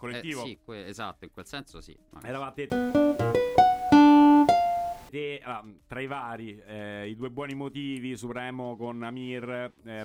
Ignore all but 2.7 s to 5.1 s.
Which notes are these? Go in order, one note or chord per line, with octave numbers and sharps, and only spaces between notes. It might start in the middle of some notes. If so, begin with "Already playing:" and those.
B3
D4
A#2
B4
F#5
D4
F5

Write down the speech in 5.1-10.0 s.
te, ah, tra i vari, eh, i due buoni motivi, Supremo con Amir, eh,